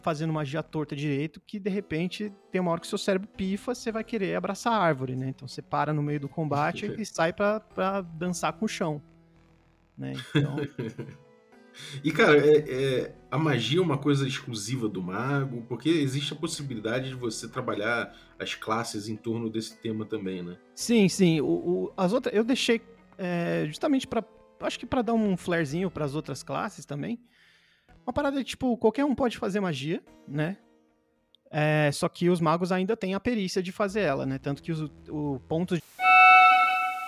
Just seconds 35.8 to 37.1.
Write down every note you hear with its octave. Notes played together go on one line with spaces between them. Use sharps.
F#5 E6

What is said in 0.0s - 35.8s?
fazendo magia torta direito, que de repente tem uma hora que seu cérebro pifa, você vai querer abraçar a árvore, né? Então você para no meio do combate e sai pra, pra dançar com o chão. Né? Então... E, cara, é, é, a magia é uma coisa exclusiva do mago, porque existe a possibilidade de você trabalhar as classes em torno desse tema também, né? Sim, sim. O, o as outras, eu deixei é, justamente para acho que para dar um flarezinho para as outras classes também. Uma parada tipo, qualquer um pode fazer magia, né? É, só que os magos ainda têm a perícia de fazer ela, né? Tanto que os o pontos